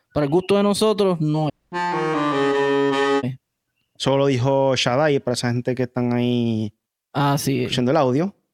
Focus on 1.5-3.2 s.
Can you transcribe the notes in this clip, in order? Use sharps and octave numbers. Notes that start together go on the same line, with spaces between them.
F3
D#3
D3
C#3
C#3
C#3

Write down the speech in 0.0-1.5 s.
para el gusto de nosotros, no